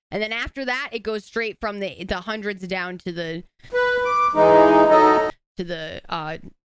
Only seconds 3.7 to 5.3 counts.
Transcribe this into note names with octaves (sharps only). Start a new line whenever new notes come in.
B4
D6
E3 G#3 D#4
F#3 D#4 A4 D#5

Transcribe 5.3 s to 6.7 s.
to the uh